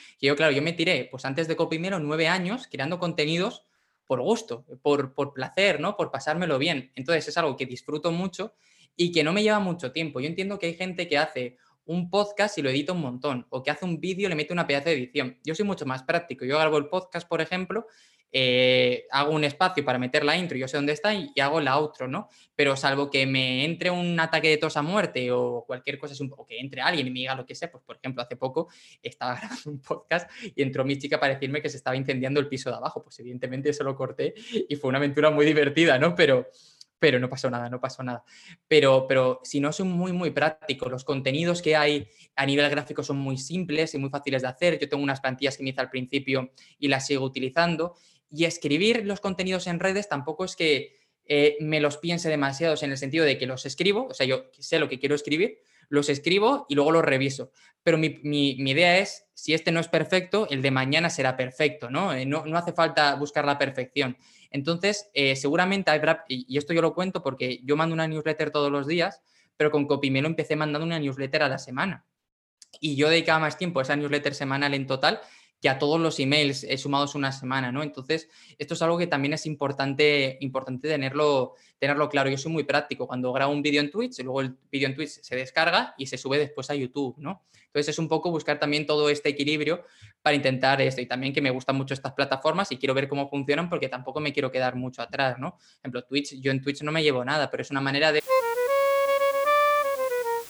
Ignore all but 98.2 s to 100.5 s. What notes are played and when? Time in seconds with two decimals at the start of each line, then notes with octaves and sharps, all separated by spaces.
98.29 C5
98.42 A#4
98.55 B4
98.68 C#5
99.06 C#5
99.19 C#5
99.32 C#5
99.45 D5
99.84 C#5
99.97 C5
100.10 B4
100.23 A#4